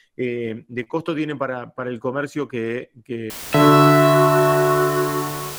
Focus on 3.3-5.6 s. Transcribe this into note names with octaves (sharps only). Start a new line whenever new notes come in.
D3 F#4 E5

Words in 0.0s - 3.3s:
eh, de costo tiene para, el comercio que,